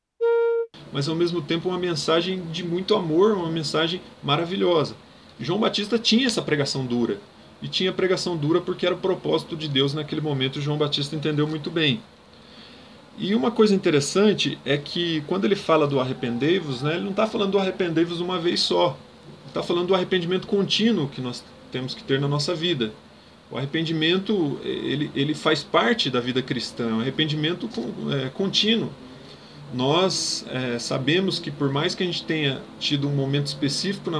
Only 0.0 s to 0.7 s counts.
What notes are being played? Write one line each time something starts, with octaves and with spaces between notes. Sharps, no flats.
A#4